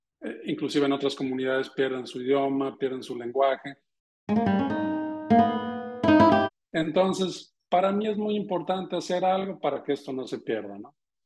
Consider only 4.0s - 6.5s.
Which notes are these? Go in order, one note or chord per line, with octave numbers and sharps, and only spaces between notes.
G#3
A#3
G3
C#4
D#4
A#3
B3
E4
D#4
E4
G4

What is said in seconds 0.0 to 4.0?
eh, inclusive en otras comunidades pierden su idioma, pierden su lenguaje.